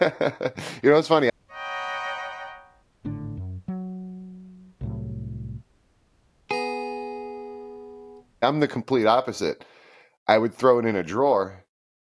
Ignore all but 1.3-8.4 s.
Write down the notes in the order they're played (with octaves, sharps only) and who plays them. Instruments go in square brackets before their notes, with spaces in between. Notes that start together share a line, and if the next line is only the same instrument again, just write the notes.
[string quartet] C#5 D#5 F#5 G5 A#5 B5
[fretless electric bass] G#1 A2 D3 D4
F#2
F#3
C2 A2 F#3
[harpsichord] B3 A#5 [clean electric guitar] G#4